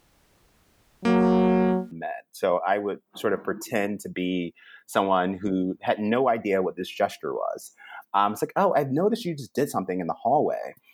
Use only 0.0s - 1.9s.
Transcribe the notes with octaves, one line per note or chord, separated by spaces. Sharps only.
F#3 A#3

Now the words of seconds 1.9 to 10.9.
meant. So I would sort of pretend to be someone who had no idea what this gesture was. Um, it's like, oh, I've noticed you just did something in the hallway